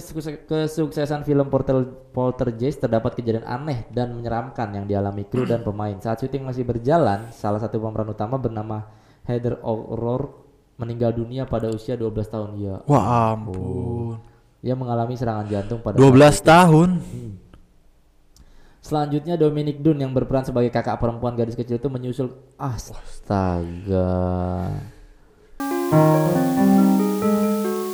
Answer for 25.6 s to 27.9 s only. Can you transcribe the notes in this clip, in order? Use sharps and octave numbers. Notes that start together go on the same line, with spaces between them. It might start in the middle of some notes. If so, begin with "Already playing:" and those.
Already playing: C#4
F4
D#3 D#4
C#5
F3
C4
G3 C4
D#4
G#4
G#3 A4
A4
F#4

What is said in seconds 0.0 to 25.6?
kesukses- kesuksesan film Portal Poltergeist terdapat kejadian aneh dan menyeramkan yang dialami kru dan pemain. Saat syuting masih berjalan salah satu pemeran utama bernama Heather O'Rourke meninggal dunia pada usia 12 tahun. Ya wah ampun. ia mengalami serangan jantung pada 12 tahun? Selanjutnya Dominic Dun yang berperan sebagai kakak perempuan gadis kecil itu menyusul astaga.